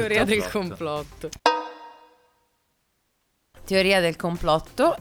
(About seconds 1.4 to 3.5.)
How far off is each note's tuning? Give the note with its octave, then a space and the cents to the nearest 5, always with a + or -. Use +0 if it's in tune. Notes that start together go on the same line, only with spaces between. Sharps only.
D#4 +0 B4 +0